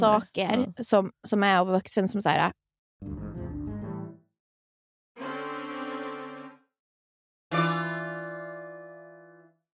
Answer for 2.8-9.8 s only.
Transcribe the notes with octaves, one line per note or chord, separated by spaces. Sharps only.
D2 G2
A1 G#2
E2 G#2 C3 F3
G#1 D2 D4
G#1 G#2 G#3
A2 E3 G3
D3 C4 C#4
E3 F4 D5